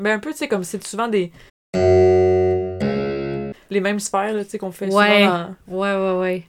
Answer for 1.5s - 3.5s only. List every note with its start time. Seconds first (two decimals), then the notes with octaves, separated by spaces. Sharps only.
1.74 F#2
2.81 C#2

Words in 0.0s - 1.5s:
Mais un peu, tu sais, comme c'est souvent des,